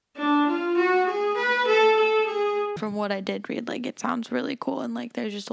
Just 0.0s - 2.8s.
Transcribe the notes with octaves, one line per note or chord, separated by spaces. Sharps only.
D4
F4
F#4
G#4
B4
A4
A4
G#4